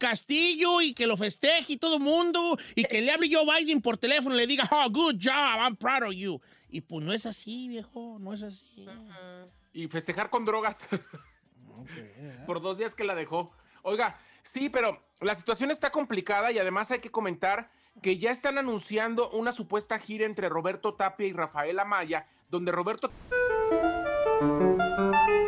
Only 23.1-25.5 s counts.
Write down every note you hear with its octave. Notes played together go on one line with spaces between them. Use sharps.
B4
A4
E4
F5
D5
A4
D3
F#3
F5
G3
A5
G#4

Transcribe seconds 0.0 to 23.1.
castillo y que lo festeje y todo mundo y que le hable yo Biden por teléfono y le diga, oh, good job, I'm proud of you. Y pues no es así, viejo, no es así. y festejar con drogas por dos días que la dejó. Oiga, sí, pero la situación está complicada y además hay que comentar que ya están anunciando una supuesta gira entre Roberto Tapia y Rafael Amaya, donde Roberto